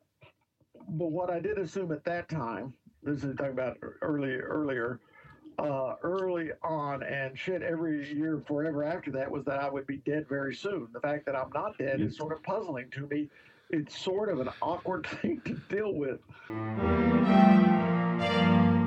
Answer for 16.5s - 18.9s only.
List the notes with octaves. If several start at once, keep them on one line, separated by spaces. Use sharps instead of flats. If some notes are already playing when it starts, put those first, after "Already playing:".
Already playing: A2
E2 E3 G3 A#3
G2 F3 A3 E5 G5
A#2 F3 A#3
G2 F3 A#3 D5 F5